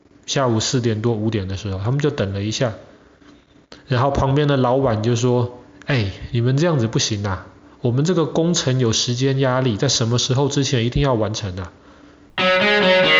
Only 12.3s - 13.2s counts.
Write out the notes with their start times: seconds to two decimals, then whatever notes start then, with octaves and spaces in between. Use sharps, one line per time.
12.39 F#3
12.61 G#3
12.82 F#3
13.04 D#3